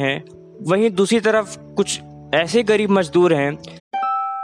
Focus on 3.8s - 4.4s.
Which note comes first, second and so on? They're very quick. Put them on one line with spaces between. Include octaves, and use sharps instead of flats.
G5 G6 E6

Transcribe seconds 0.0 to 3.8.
हैं। वहीं दूसरी तरफ़ कुछ ऐसे गरीब मजदूर हैं